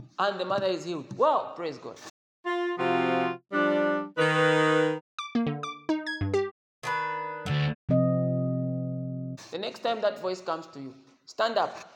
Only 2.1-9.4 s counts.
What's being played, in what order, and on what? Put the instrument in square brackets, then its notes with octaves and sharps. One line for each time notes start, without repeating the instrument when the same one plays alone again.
[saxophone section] F4
C3 F3 C4 F4 F#4
F3 G3 D4
D#3 B4
[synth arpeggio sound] D6
A#3
D3
D6
D#4
G#6
G2
G4
[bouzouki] D#3 D4 B4
[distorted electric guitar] D2 G2 [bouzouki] D3
[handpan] C3 F3 C4 D#5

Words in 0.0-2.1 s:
And the mother is healed. Well, praise God.